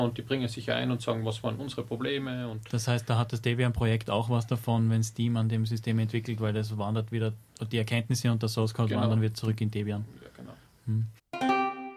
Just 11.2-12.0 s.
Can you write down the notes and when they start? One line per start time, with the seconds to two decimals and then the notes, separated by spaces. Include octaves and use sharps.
11.33 F4
11.41 C4
11.49 G4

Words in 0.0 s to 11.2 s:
und die bringen sich ein und sagen, was waren unsere Probleme. Und das heißt, da hat das Debian-Projekt auch was davon, wenn Steam an dem System entwickelt, weil das wandert wieder, die Erkenntnisse und der Source Code genau. wandern wieder zurück in Debian. Ja, genau. Hm.